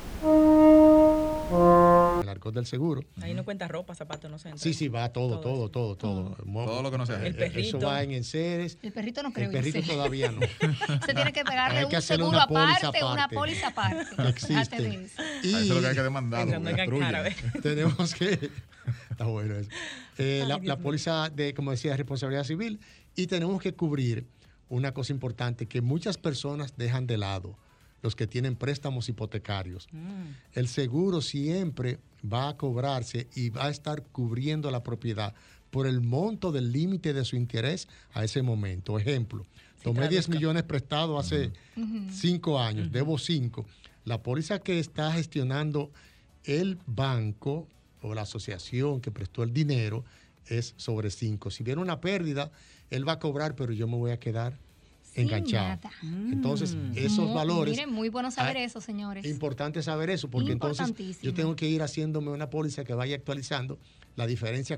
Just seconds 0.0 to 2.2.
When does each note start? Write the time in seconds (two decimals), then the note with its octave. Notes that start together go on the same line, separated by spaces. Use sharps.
0.23 D#4
1.51 F3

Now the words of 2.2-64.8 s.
el arcón del seguro. Ahí no cuenta ropa, zapatos, no sé. Sí, sí, va todo, todo, todo, todo. Todo, lo que no sea. El perrito. Eso va en enseres. El perrito no creo. El perrito todavía no. se tiene que pegarle un seguro aparte, una póliza aparte. existe. Y eso es lo que hay que demandar. tenemos que... Está bueno eso. Eh, la, la póliza de, como decía, de responsabilidad civil y tenemos que cubrir una cosa importante que muchas personas dejan de lado los que tienen préstamos hipotecarios. Mm. El seguro siempre va a cobrarse y va a estar cubriendo la propiedad por el monto del límite de su interés a ese momento. Ejemplo, tomé 10 millones prestados hace 5 años, debo 5. La póliza que está gestionando el banco o la asociación que prestó el dinero es sobre 5. Si viene una pérdida, él va a cobrar, pero yo me voy a quedar enganchado. Entonces, mm. esos valores. Miren, muy bueno saber eso, señores. Importante saber eso, porque entonces yo tengo que ir haciéndome una póliza que vaya actualizando la diferencia